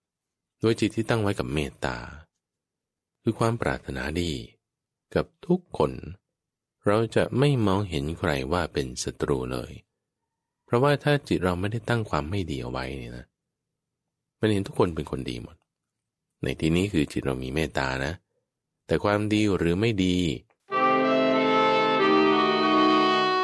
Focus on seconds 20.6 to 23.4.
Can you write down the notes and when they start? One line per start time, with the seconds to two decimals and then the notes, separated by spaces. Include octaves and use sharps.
20.71 C3 D#3 A3 C4 G4
21.03 E5
21.35 A4
21.99 D#3 A3 D#4 G4
22.31 F#4
22.62 F#4